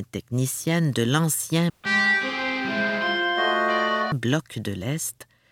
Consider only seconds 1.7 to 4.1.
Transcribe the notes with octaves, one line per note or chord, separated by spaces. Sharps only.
G#3 G4
C4 G4 G#4 C5
G3 G#3 E4
F4 C6
A3 F#4 D#5
D5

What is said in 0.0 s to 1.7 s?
et techniciennes de l'ancien